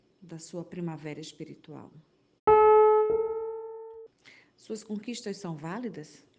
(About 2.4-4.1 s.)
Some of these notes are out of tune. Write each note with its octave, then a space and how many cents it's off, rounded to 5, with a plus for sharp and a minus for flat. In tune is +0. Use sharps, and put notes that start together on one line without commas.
A4 -45
A4 +30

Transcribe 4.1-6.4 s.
Suas conquistas são válidas?